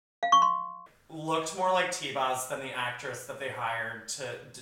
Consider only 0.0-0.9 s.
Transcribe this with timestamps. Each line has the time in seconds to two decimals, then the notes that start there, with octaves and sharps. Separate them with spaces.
0.23 F5
0.32 C#6
0.42 C6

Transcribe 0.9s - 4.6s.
looked more like T-Boz than the actress that they hired to